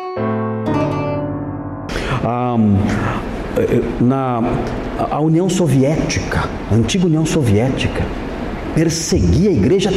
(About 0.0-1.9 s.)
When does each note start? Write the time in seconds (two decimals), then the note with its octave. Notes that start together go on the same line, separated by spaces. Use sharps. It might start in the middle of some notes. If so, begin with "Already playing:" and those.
Already playing: F#4
0.16 A2 A3 C4
0.66 G1 F#2 D3 D#4
0.74 D4
0.80 D#4
0.91 D4